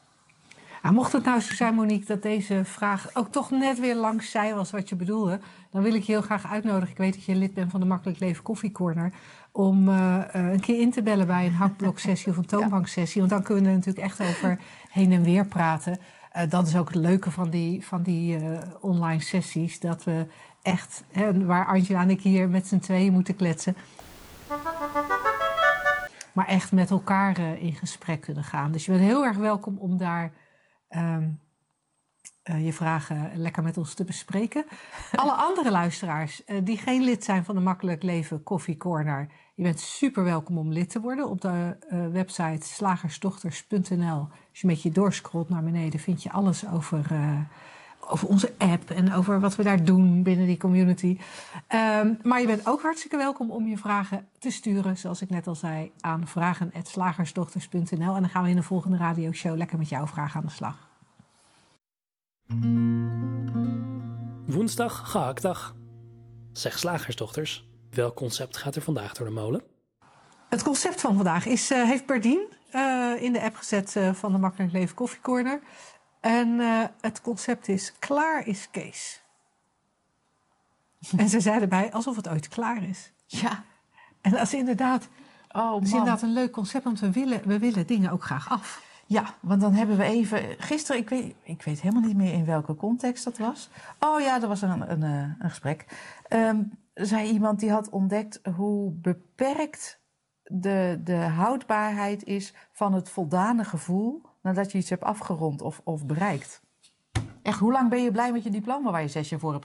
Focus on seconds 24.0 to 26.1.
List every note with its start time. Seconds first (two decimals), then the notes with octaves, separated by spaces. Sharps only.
24.50 D4
24.65 E4
24.80 D4
24.94 D4
25.10 G4 B4
25.24 A4 C#5
25.40 C#5 E5
25.57 E5
25.62 D5 F#5
25.85 D5 F#5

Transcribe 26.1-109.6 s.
maar echt met elkaar in gesprek kunnen gaan. Dus je bent heel erg welkom om daar um, je vragen lekker met ons te bespreken. Alle andere luisteraars die geen lid zijn van de Makkelijk Leven Coffee Corner, je bent super welkom om lid te worden. Op de website slagersdochters.nl, als je met je doorscrollt naar beneden, vind je alles over over onze app en over wat we daar doen binnen die community. Um, maar je bent ook hartstikke welkom om je vragen te sturen, zoals ik net al zei, aan vragen.slagersdochters.nl. En dan gaan we in de volgende radioshow lekker met jouw vragen aan de slag. Woensdag, gehaktdag. Zeg slagersdochters, welk concept gaat er vandaag door de molen? Het concept van vandaag is, uh, heeft Berdien uh, in de app gezet uh, van de Makkelijk Leven Koffie Corner. En uh, het concept is klaar is Kees. en ze zei erbij alsof het ooit klaar is. Ja. En dat is inderdaad, oh, dat is inderdaad een leuk concept, want we willen, we willen dingen ook graag af. Ja, want dan hebben we even. Gisteren, ik weet, ik weet helemaal niet meer in welke context dat was. Oh ja, er was een, een, een gesprek. Um, zei iemand die had ontdekt hoe beperkt de, de houdbaarheid is van het voldane gevoel nadat je iets hebt afgerond of, of bereikt. Echt, hoe lang ben je blij met je diploma waar je zes jaar voor hebt